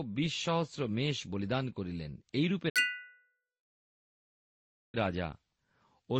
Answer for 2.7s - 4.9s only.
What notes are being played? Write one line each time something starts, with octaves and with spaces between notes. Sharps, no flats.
F#6 B6 D#7 F7